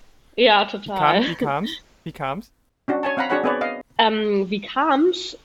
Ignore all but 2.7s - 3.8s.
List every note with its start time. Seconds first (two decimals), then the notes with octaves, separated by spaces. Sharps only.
2.88 C#4 D4 F#4
3.03 C#5 G#5 A5
3.17 C4 F5 F#5 A#5 B5
3.30 D4 F#4 G#4 C#5 F#5 B5
3.44 B3 C4 G#4 B4 C#5 D5
3.61 D#5 F5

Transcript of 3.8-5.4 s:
Ähm, wie kam's?